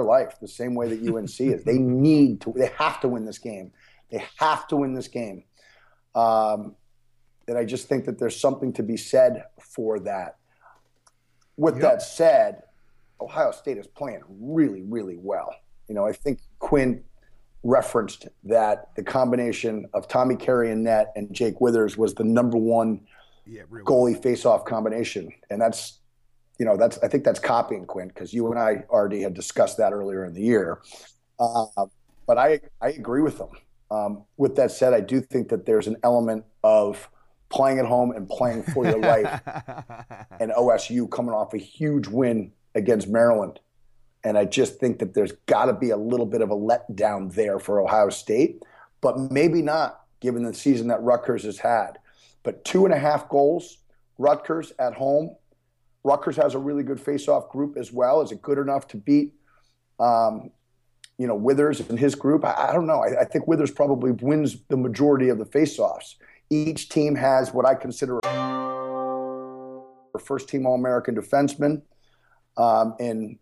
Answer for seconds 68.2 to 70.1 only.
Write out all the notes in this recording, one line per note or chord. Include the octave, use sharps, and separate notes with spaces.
C3 C4 G4 D5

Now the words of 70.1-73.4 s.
a first team All American defenseman um, in